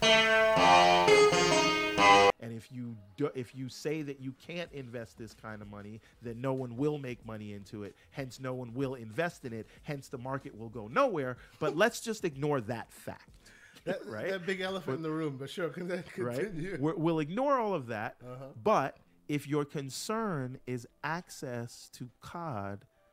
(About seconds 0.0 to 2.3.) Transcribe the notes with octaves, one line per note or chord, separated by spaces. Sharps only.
A3
F2
G#4
F3
D#4
G2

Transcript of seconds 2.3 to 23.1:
And if you do, if you say that you can't invest this kind of money then no one will make money into it. Hence no one will invest in it. Hence the market will go nowhere. But let's just ignore that fact That, Right. that big elephant in the room, but sure, can that right? We're, we'll ignore all of that. Uh-huh. But if your concern is access to COD